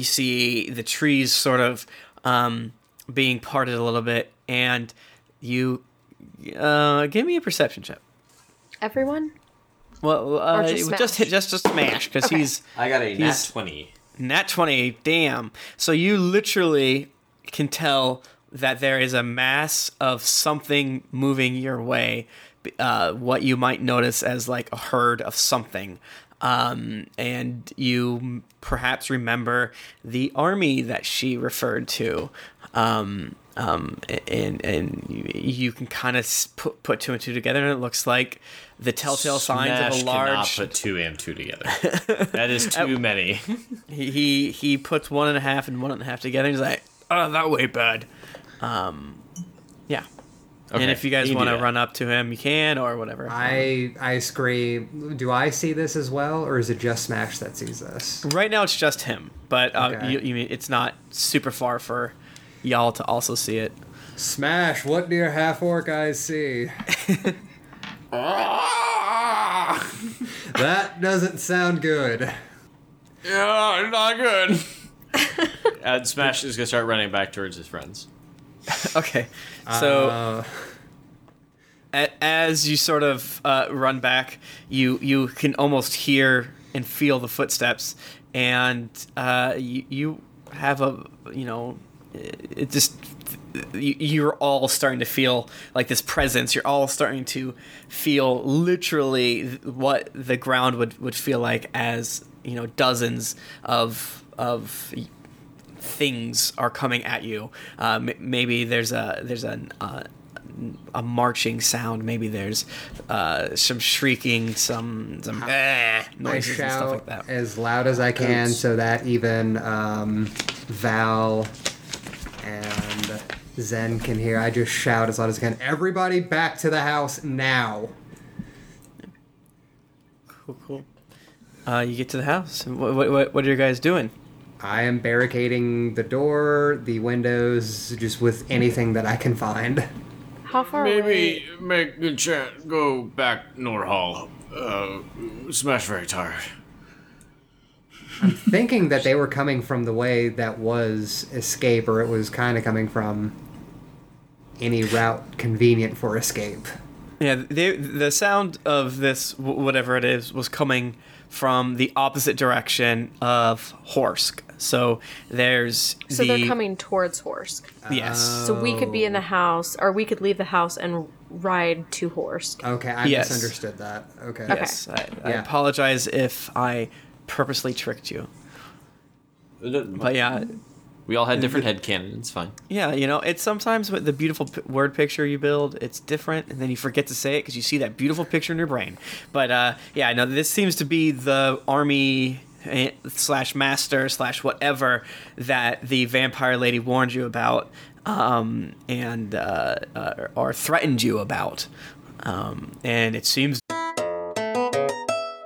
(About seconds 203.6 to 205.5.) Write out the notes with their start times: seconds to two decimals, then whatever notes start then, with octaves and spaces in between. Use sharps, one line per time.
203.70 E4
203.97 F2
204.36 A3
204.55 B3
204.73 C#3
204.89 A#5
205.08 E5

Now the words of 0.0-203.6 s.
see the trees sort of um, being parted a little bit, and you uh, give me a perception check. Everyone? Well, uh, Or just just, smash? hit just just smash because Okay. he's I got a nat He's- twenty. nat twenty. Damn. So you literally can tell that there is a mass of something moving your way. Uh, what you might notice as like a herd of something. Um, and you perhaps remember the army that she referred to. Um, um, and and you, you can kind of put, put two and two together, and it looks like the telltale signs Smash of a cannot large. put two and two together. that is too many. he he he puts one and a half and one and a half together. And he's like, "Oh, that way bad." Um, yeah. Okay, and if you guys want to run up to him, you can or whatever. I I scream. Do I see this as well, or is it just Smash that sees this? right now, it's just him, but uh, Okay. you, you mean it's not super far for y'all to also see it. Smash! What do your half orc eyes see? that doesn't sound good. Yeah, not good. and Smash is gonna start running back towards his friends. Okay, so. Uh, a- as you sort of uh, run back, you you can almost hear and feel the footsteps, and uh, you you have a you know it it just you, you're all starting to feel like this presence. You're all starting to feel literally what the ground would would feel like as you know dozens of of things are coming at you. Uh, m- maybe there's a there's an uh, a marching sound. Maybe there's uh, some shrieking, some some eh, I noises and stuff like that. as loud as I can Oops. so that even um, Val and Zen can hear. I just shout as loud as I can. Everybody back to the house now. Cool, cool. Uh, you get to the house. What, what, what are you guys doing? I am barricading the door, the windows, just with anything that I can find. How far away? Maybe make the chat go back Norhall. Uh, Smash very tired. I'm thinking that they were coming from the way that was escape, or it was kind of coming from any route convenient for escape. Yeah, they, the sound of this, whatever it is, was coming from the opposite direction of Horsk. So there's So the they're coming towards Horsk. yes, So we could be in the house, or we could leave the house and ride to Horsk. Okay, I Yes. misunderstood that. Okay. yes. I, I Yeah. apologize if I purposely tricked you, but yeah, we all had different head headcanon. It's fine. yeah. You know, it's sometimes with the beautiful p- word picture you build, it's different, and then you forget to say it because you see that beautiful picture in your brain. But uh, yeah, no, this seems to be the army eh, slash master slash whatever that the vampire lady warned you about um, and uh, uh, or threatened you about. Um, and it seems